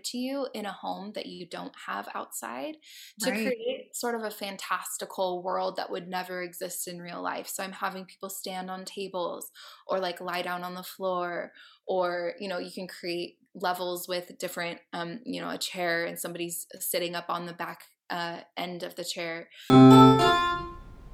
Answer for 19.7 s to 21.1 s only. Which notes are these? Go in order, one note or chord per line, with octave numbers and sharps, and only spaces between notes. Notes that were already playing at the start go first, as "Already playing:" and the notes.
Already playing: C3
A4
F4